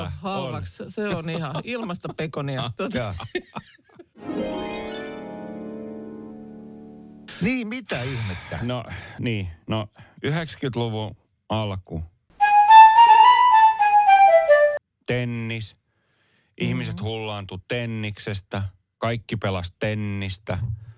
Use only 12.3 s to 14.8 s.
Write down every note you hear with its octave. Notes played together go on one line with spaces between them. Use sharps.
G#5
A5
A#5
A5
A#5
B5
A5
G#5
G5
E5
D5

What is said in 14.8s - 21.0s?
tennis. Ihmiset hullaantu tenniksestä, kaikki pelas tennistä.